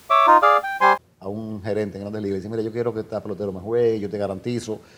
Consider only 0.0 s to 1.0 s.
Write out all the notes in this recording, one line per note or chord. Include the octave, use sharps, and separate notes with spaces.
C#5 E5 D6
D#4 F4
G#4 D5 F5
G5
G3 C5 G#5 C6